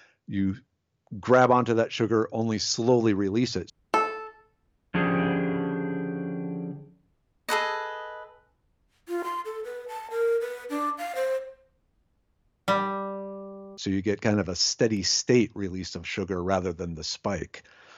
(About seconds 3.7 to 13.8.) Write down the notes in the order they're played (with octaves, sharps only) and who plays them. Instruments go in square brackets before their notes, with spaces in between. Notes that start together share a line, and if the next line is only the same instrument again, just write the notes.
[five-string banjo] A4
[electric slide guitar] D3 F3 C#4 D4 G4 G#4
[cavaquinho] G#4 A4 B4 D#5
[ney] F4
C6
A4
B4
A5
A#4
B4
D4
F5
C5
[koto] G3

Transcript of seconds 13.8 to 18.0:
So you get kind of a steady state release of sugar rather than the spike.